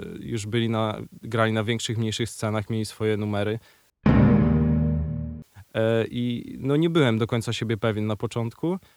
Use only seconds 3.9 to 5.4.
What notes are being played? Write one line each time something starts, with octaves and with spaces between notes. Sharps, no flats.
D#2 A#2 D#3 G#3